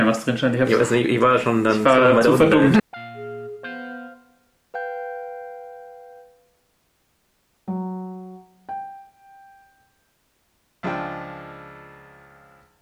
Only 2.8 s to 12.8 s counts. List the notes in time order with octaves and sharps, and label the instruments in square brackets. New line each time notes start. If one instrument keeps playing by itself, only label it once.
[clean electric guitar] A#2 F5
[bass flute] G#4
[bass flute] B3 [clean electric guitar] C5 F5
[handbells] B4 F5 G5 G6
[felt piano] F#3
G5
[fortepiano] C#2 F3 G#3 D4 G5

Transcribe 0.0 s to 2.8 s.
mehr, was drin stand. Ich, Ich weiß nicht, ich war schon dann ich war zu verdummt